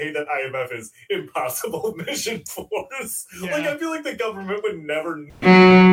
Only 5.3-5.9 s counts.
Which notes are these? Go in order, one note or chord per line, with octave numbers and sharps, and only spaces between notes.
F#3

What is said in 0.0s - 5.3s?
hate that IMF is Impossible Mission Force. Yeah. Like, I feel like the government would never